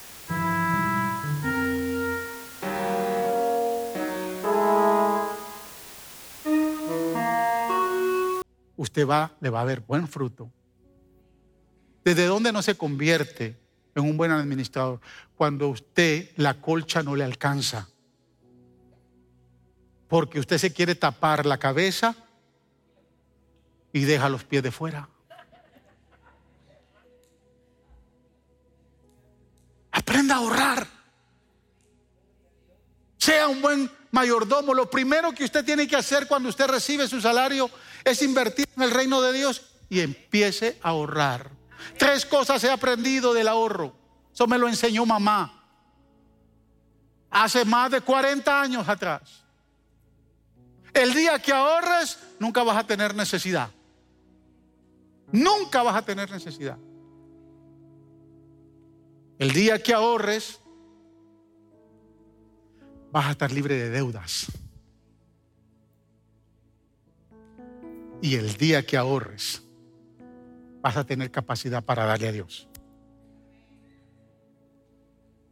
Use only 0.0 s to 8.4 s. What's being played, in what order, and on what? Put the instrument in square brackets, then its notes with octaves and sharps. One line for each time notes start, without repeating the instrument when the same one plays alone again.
[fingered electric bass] G2 E3 F3 [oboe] E4
[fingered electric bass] G#2 B2 G3
D3
[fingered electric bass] F2 C4 [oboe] A#4
[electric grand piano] D#2 F#3 G3 [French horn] A#3
[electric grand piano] C#4
F#3 D#4 F#5
[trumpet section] G#3 E4 G#4 [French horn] A3 [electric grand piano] A4
[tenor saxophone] D#4
E3
A#3
F#4